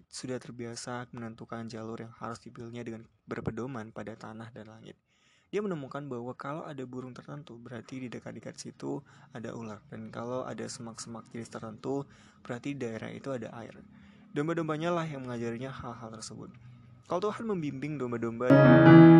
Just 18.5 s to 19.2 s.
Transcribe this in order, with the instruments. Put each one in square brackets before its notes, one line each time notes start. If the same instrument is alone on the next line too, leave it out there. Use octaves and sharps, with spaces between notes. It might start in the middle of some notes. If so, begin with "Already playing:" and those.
Already playing: [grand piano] C#3 C#4 D#4
E2
E3